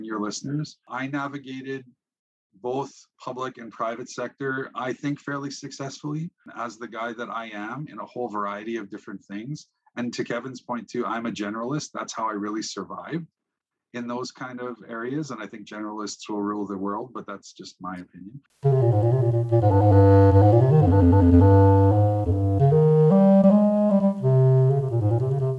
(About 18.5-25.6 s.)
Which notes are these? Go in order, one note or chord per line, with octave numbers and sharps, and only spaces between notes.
C#3
C3
A#2
G#2
A#2
C3
A#2
A#2
A#2
G#2
G2
G#2
G2
G2
G#2
A#2
C3
D#3
G#2
F2
G2
F2
G2
F2
F2
G2
G#2
F2
G2
C#3
D#3
G3
G3
G#3
G3
G3
C3
C#3
C3
A#2
G#2
A#2
C3
C#3
C3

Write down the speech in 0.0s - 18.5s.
your listeners. I navigated both public and private sector, I think fairly successfully as the guy that I am in a whole variety of different things. And to Kevin's point too, I'm a generalist. That's how I really survived in those kind of areas. And I think generalists will rule the world, but that's just my opinion.